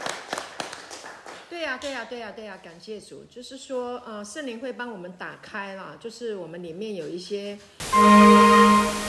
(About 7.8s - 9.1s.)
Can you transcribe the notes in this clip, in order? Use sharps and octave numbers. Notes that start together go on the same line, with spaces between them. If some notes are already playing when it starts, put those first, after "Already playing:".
G#3 A#4 D#5 C6